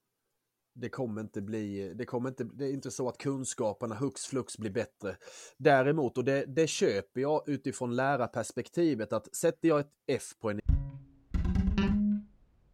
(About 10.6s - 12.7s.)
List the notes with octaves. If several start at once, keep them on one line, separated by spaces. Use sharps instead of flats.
C#3
D#3
F3
G3
G#3
G3
G#3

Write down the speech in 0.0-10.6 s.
Det kommer inte bli, det kommer inte, det är inte så att kunskaperna hux flux blir bättre. Däremot, och det, det köper jag utifrån lärarperspektivet, att sätter jag ett F på en